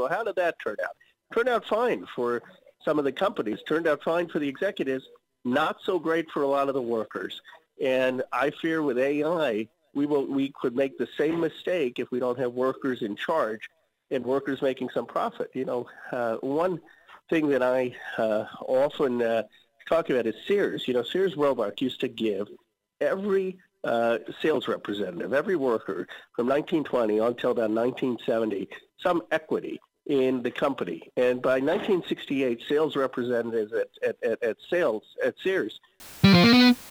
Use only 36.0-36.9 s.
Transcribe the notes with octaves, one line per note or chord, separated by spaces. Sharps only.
G3
F3
A#3
B3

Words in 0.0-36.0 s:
Well, how did that turn out? Turned out fine for some of the companies. Turned out fine for the executives not so great for a lot of the workers. And I fear with AI, we will we could make the same mistake if we don't have workers in charge and workers making some profit. You know, uh, one thing that I uh, often uh, talk about is Sears. You know, Sears Roebuck used to give every uh, sales representative, every worker from 1920 until about 1970 some equity in the company. And by 1968, sales representatives at, at, at, at sales at Sears